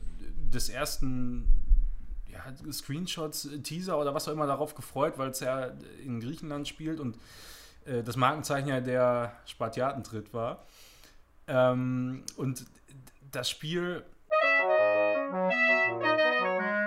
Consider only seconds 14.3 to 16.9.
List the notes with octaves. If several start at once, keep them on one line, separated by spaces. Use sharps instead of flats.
D#5
C#4 E5
F#3
D#5
G#2
G#2
C#4
F#3
B3 E5
F#3
A#2
C#5
D#4 D#5
B3 D#5
D#5
F#3 C#5
G#3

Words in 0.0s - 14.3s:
des ersten ja, Screenshots, Teaser oder was auch immer darauf gefreut, weil es ja in Griechenland spielt und äh, das Markenzeichen ja der Spartiatentritt war. Ähm, und das Spiel